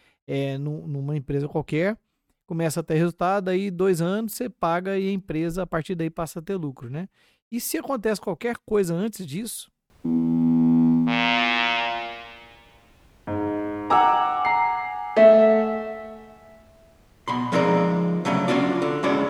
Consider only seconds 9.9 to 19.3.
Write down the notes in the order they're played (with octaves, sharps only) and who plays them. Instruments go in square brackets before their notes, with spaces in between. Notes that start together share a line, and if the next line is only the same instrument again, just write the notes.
[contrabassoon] E2
[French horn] A#2
[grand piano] G#2
[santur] F#5 G#5 [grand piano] A#5 D6 E6
[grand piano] A#5 C7
[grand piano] A3 [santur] E5
[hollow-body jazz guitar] B2 B5 C6
F3 G#3 C4 D#4 A#4 D5
C#3 F#3 A3 C#4 D4
C#4 D4 F4 F#4 D5
D3
G#3 C#4 E4 F#4 C#5 D5